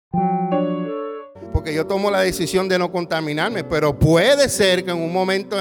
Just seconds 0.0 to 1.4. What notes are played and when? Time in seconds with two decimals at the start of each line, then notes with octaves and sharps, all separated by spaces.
0.14 F3 F#3 G5
0.52 D4 C#5
0.85 A4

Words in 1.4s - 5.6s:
porque yo tomo la decisión de no contaminarme, pero puede ser que en un momento